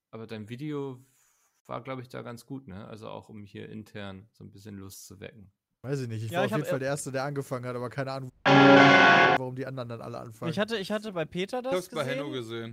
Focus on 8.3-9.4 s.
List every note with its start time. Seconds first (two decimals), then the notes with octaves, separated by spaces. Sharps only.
8.47 C#3 G3 C#4
8.76 F#4 C5 F5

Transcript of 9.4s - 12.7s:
warum die anderen dann alle anfangen. Ich hatte, ich hatte bei Peter ich das bei gesehen, Henno gesehen.